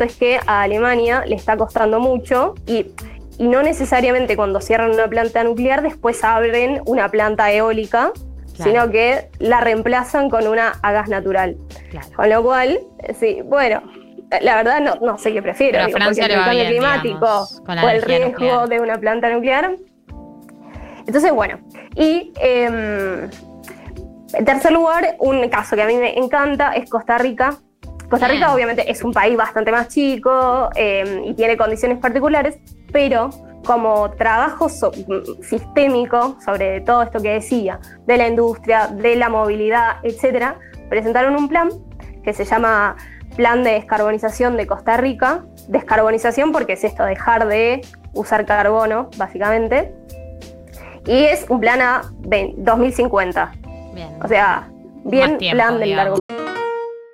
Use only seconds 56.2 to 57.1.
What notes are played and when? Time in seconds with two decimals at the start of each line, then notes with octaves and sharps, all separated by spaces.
56.29 A#3
56.38 D#4
56.47 F#4
56.55 A#4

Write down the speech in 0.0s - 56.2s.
es que a Alemania le está costando mucho y, y no necesariamente cuando cierran una planta nuclear después abren una planta eólica, Claro. sino que la reemplazan con una a gas natural. Claro. Con lo cual, eh, sí, bueno, la verdad no, no sé qué prefiero, Pero digo, porque el cambio climático digamos, o el riesgo nuclear. de una planta nuclear. Entonces, bueno, y em, en tercer lugar, un caso que a mí me encanta es Costa Rica. Costa Rica Bien. obviamente es un país bastante más chico em, y tiene condiciones particulares, pero como trabajo so- sistémico sobre todo esto que decía, de la industria, de la movilidad, etcétera, presentaron un plan que se llama Plan de Descarbonización de Costa Rica. Descarbonización porque es esto, dejar de usar carbono, básicamente. Y es un plan a ve- 2050. Bien. O sea, bien tiempo, plan digamos. largo